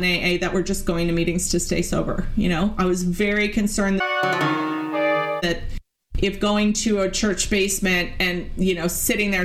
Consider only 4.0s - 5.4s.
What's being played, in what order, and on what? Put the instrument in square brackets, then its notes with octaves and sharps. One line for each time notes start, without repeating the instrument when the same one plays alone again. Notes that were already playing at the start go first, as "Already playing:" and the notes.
Already playing: [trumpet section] F#4 D5 F#5
[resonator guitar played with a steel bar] F#3
F3
D#3
[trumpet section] D#4 G#4 D5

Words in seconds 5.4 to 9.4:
that if going to a church basement and you know sitting there